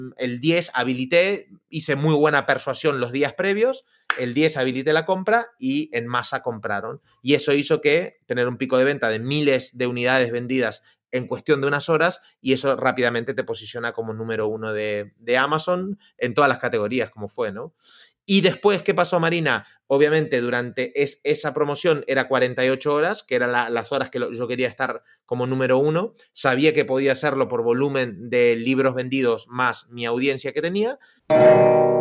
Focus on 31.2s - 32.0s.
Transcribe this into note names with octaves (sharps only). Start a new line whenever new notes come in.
D#3
B2
D#3
G3